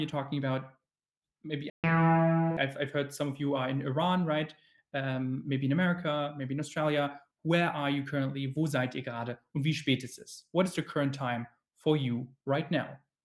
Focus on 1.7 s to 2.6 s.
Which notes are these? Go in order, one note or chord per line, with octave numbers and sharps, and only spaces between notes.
E3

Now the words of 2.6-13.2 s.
I've, I've heard some of you are in Iran, right? Um, maybe in America, maybe in Australia. Where are you currently? Wo seid ihr gerade? Und wie spät ist es? What is the current time for you right now?